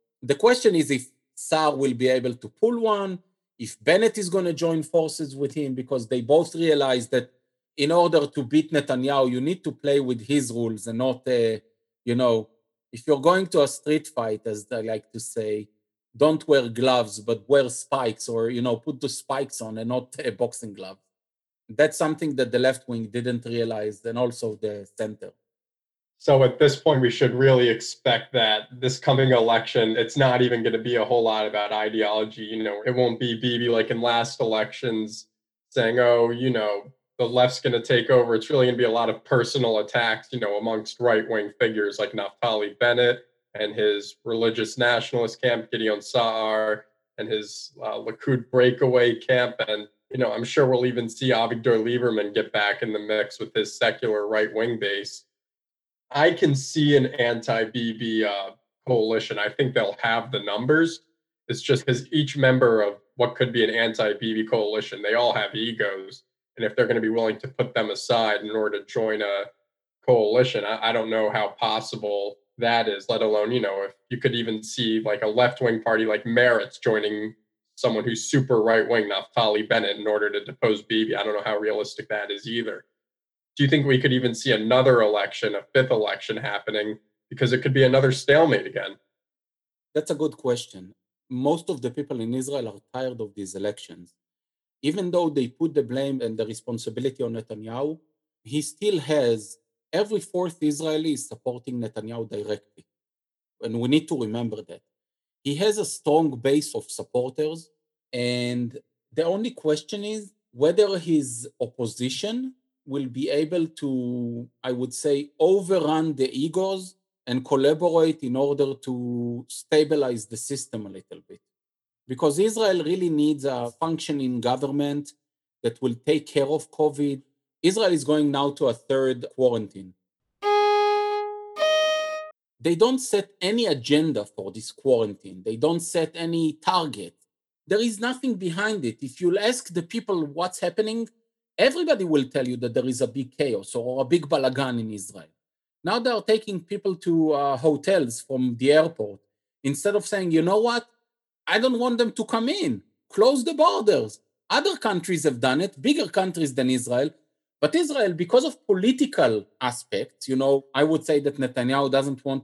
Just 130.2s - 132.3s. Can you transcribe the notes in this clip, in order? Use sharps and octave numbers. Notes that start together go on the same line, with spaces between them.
G#4
D#5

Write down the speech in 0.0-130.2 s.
the question is if Sa'ar will be able to pull one, if Bennett is going to join forces with him, because they both realize that in order to beat Netanyahu, you need to play with his rules and not, uh, you know, if you're going to a street fight, as I like to say, don't wear gloves, but wear spikes or, you know, put the spikes on and not a boxing glove. That's something that the left wing didn't realize, and also the center. So at this point, we should really expect that this coming election, it's not even going to be a whole lot about ideology. You know, it won't be Bibi like in last elections saying, oh, you know, the left's going to take over. It's really going to be a lot of personal attacks, you know, amongst right wing figures like Naftali Bennett and his religious nationalist camp, Gideon Sa'ar, and his uh, Likud breakaway camp. And, you know, I'm sure we'll even see Avigdor Lieberman get back in the mix with his secular right wing base I can see an anti-Bibi uh, coalition. I think they'll have the numbers. It's just because each member of what could be an anti-Bibi coalition, they all have egos, and if they're going to be willing to put them aside in order to join a coalition, I, I don't know how possible that is. Let alone, you know, if you could even see like a left-wing party like Meretz joining someone who's super right-wing, Naftali Bennett, in order to depose Bibi. I don't know how realistic that is either do you think we could even see another election, a fifth election happening? Because it could be another stalemate again. That's a good question. Most of the people in Israel are tired of these elections. Even though they put the blame and the responsibility on Netanyahu, he still has every fourth Israeli is supporting Netanyahu directly. And we need to remember that. He has a strong base of supporters. And the only question is whether his opposition will be able to, I would say, overrun the egos and collaborate in order to stabilize the system a little bit. Because Israel really needs a functioning government that will take care of COVID. Israel is going now to a third quarantine.